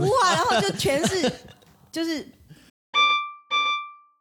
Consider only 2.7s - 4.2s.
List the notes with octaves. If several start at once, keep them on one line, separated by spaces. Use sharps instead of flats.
D6
D6